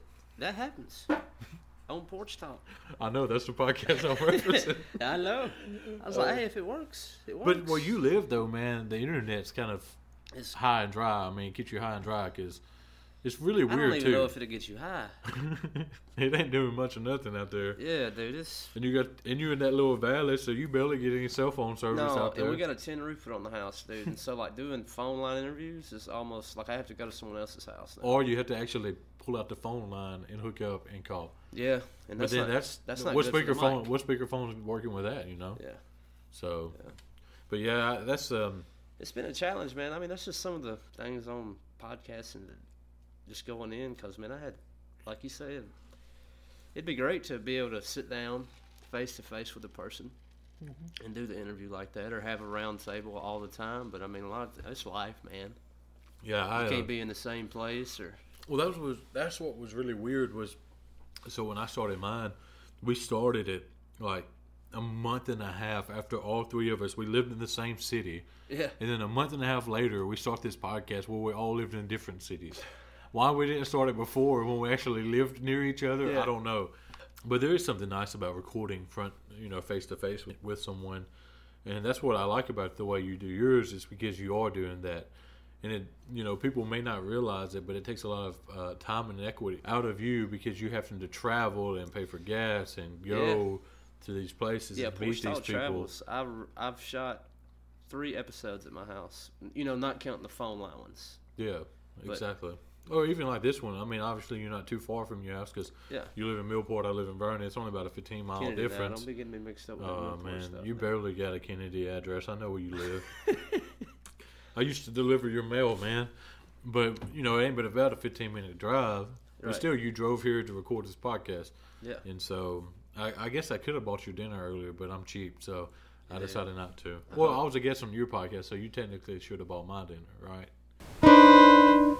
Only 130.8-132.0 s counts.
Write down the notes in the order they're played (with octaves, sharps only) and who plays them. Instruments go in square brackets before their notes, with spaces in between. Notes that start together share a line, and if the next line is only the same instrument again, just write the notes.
[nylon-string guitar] D4 D#4 [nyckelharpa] B4 C5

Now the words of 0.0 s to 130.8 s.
that happens. On porch talk. I know that's the podcast I'm referencing. I know. I was like, hey, if it works, it works. But where you live, though, man, the internet's kind of It's- high and dry. I mean, get you high and dry because it's really weird too. I don't even know if it'll get you high. it ain't doing much of nothing out there. Yeah, dude. It's And you got and you in that little valley, so you barely get any cell phone service no, out there. and we got a tin roof on the house, dude. And so like doing phone line interviews is almost like I have to go to someone else's house. Now. or you have to actually pull out the phone line and hook up and call. Yeah, and But then not, that's that's not what good for the speakerphone. What speakerphone's working with that? You know. Yeah, So, Yeah. but yeah, that's um. it's been a challenge, man. I mean, that's just some of the things on podcasting just going in because man, I had, like you said, it'd be great to be able to sit down face to face with a person. Mm-hmm. And do the interview like that, or have a round table all the time. But I mean, a lot of it's life, man. Yeah, I You uh, can't be in the same place, or Well, that was that's what was really weird was so when I started mine, we started it like a month and a half after all three of us we lived in the same city, yeah, and then a month and a half later we start this podcast where we all lived in different cities. Why we didn't start it before when we actually lived near each other, Yeah. I don't know. But there is something nice about recording front, you know, face to face with someone, and that's what I like about the way you do yours is because you are doing that and it you know people may not realize it but it takes a lot of uh, time and equity out of you because you have to travel and pay for gas and go to these places yeah. and meet these people travels. I've I've shot three episodes at my house. You know, not counting the phone line ones. yeah exactly or even like this one i mean obviously you're not too far from your house because Yeah. you live in millport i live in vernon it's only about a 15 mile Kennedy now, difference Don't be getting me mixed up with oh man stuff. you barely got a kennedy address i know where you live i used to deliver your mail man but you know it ain't but about a 15 minute drive but still you drove here to record this podcast yeah. And so I, I guess I could have bought you dinner earlier, but I'm cheap, so I Yeah. decided not to. Uh-huh. Well, I was a guest on your podcast, so you technically should have bought my dinner, right?